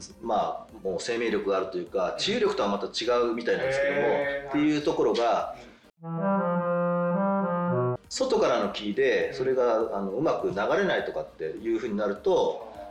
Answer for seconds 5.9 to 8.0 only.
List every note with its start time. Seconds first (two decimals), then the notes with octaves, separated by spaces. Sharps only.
6.00 E3
6.19 G3
6.37 F3
6.57 F3
7.13 G3
7.42 F3
7.70 B2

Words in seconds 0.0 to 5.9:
まあもう生命力があるというか治癒力とはまた違うみたいなんですけども、っていうところがうん。